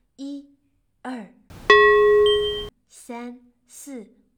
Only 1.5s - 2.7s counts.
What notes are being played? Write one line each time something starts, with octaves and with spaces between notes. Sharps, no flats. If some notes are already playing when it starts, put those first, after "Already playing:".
G#4
G7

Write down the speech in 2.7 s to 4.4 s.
三、四、